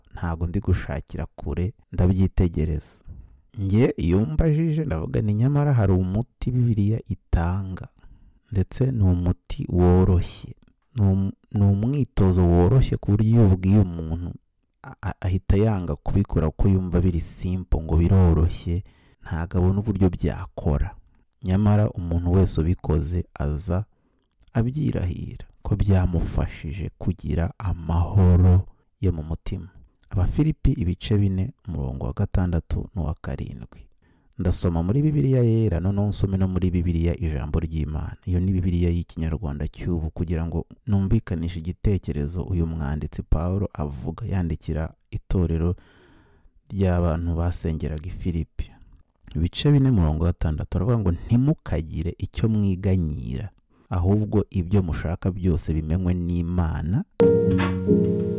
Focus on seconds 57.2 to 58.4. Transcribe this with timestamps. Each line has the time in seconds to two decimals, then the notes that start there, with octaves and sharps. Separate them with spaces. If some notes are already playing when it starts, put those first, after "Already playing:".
Already playing: F#2 F3 G#3 A#4
57.47 F#2
57.87 F3 G#3